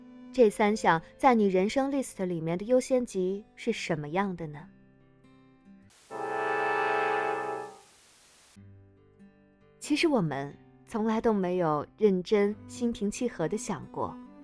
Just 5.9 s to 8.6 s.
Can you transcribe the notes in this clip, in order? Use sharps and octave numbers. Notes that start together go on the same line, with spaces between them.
A2 C3 G3 G#4 A4